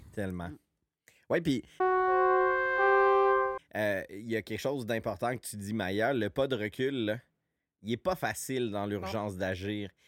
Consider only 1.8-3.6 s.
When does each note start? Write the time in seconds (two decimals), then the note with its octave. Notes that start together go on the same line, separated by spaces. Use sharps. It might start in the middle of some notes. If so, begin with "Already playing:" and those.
Already playing: F#4
2.10 C5
2.79 G4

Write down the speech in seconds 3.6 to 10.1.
euh, il y a quelque chose d'important que tu dis, Maya. Le pas de recul, là, il est pas facile dans l'urgence d'agir.